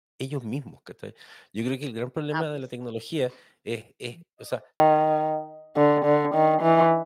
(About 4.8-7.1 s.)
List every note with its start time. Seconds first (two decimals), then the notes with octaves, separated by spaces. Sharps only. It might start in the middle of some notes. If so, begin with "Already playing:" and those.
Already playing: D#3
5.77 D3
6.05 D3
6.34 D#3
6.62 E3